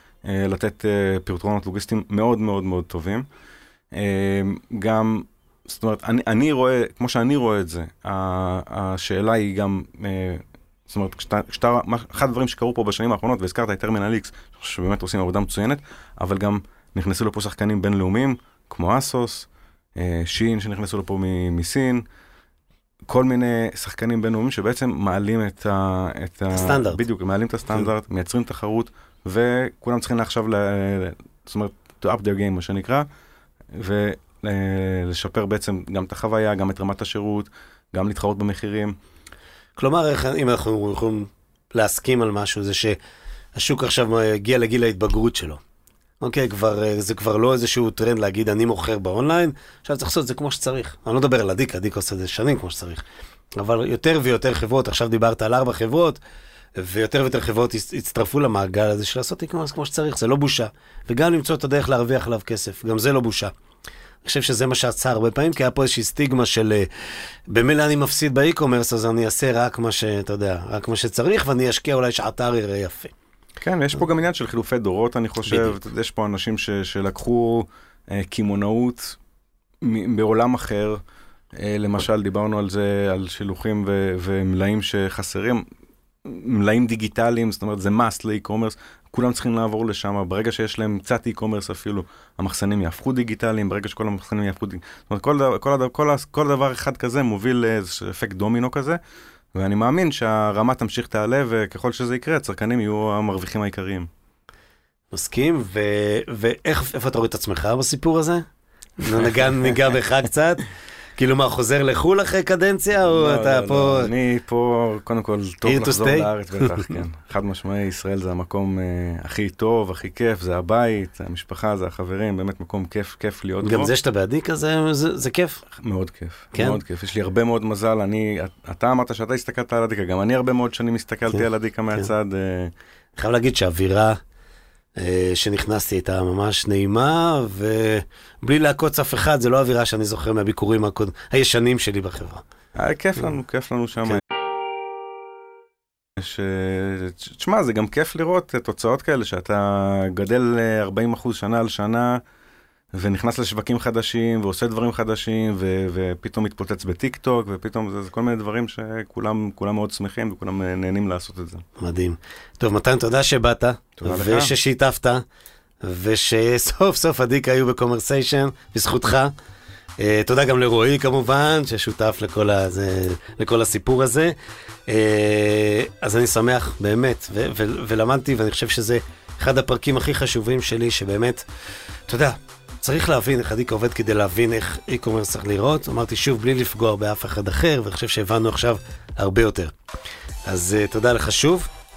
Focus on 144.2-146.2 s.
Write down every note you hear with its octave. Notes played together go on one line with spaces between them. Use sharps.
G4 A#4